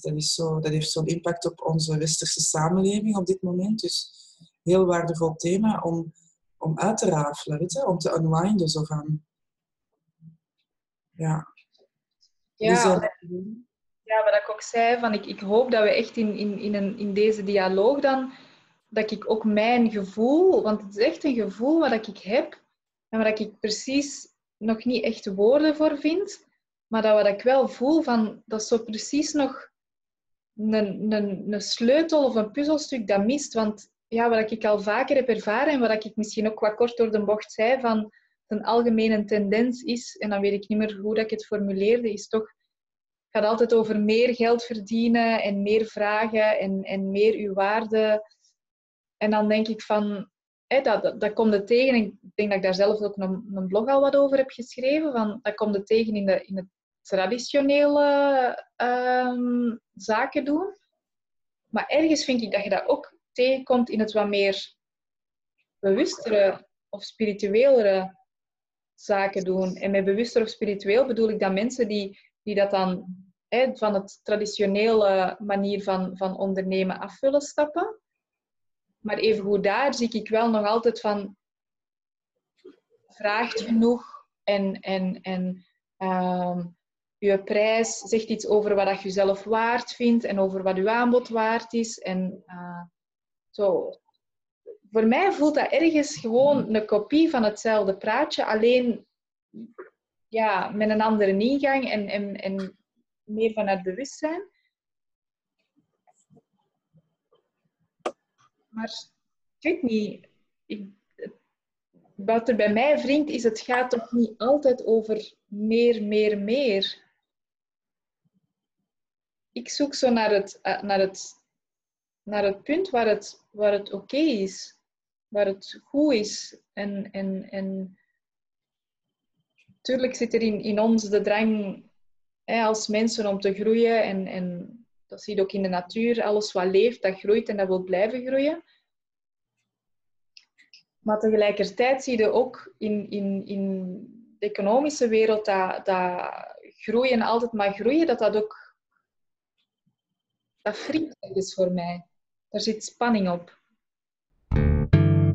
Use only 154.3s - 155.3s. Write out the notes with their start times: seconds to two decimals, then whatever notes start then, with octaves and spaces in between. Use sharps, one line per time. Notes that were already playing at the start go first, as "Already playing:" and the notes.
154.52 D#1 D2
154.93 G2 D3 E3